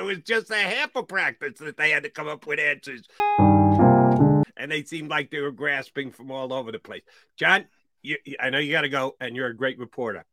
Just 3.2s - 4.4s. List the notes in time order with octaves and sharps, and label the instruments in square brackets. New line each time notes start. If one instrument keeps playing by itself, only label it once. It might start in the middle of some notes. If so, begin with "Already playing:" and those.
Already playing: [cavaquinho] G#4
[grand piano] G2 D#3 G3
C3 G3 A#3 F4
D3 G#3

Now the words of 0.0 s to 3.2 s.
It was just a half a practice that they had to come up with answers,